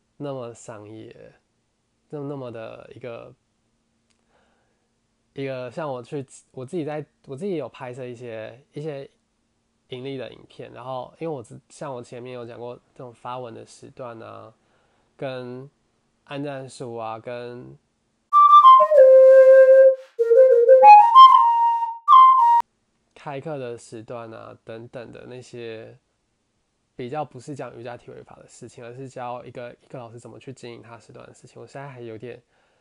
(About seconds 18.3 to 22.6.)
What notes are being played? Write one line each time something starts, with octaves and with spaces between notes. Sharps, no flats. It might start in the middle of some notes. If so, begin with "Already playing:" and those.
D6
D6
C6
D#5
D5
C5
A#4
C5
A#4
C5
G#5
A#5
C6
C6
A#5
D6
C6
A#5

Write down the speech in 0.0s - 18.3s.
那么商业。就那么的一个一个，像我去我自己在我自己有拍摄一些一些盈利的影片，然后因为我像我前面有讲过这种发文的时段啊，跟按赞数啊，跟